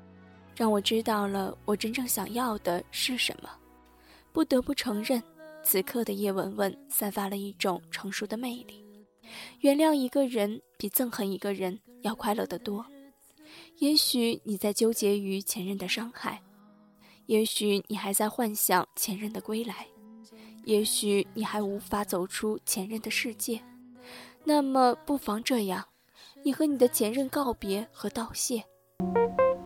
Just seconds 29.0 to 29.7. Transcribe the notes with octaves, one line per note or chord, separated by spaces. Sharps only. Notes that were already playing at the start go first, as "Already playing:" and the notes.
Already playing: F#3 F4
A#4
C5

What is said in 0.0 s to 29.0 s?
让我知道了我真正想要的是什么。不得不承认，此刻的叶文文散发了一种成熟的魅力。原谅一个人比憎恨一个人要快乐得多。也许你在纠结于前任的伤害，也许你还在幻想前任的归来。也许你还无法走出前任的世界，那么不妨这样：你和你的前任告别和道谢，